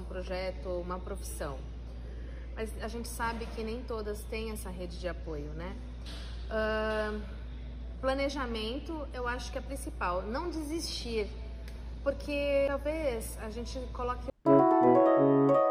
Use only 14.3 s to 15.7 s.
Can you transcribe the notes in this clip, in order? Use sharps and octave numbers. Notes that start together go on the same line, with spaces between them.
C#3 E4
F#4
A4
B2 B4
C#5
D#5
C#3
C#5
D#5